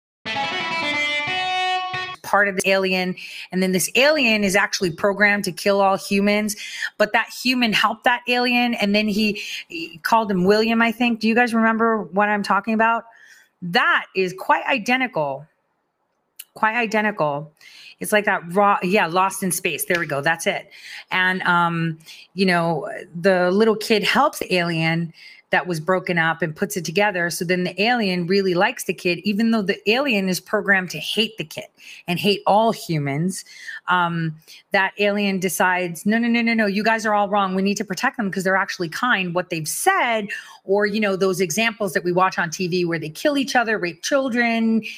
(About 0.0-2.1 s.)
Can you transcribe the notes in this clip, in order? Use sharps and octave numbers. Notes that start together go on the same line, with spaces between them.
A3
C#4
E4
F#4
E4
E4
D4
D4
F#4
F#4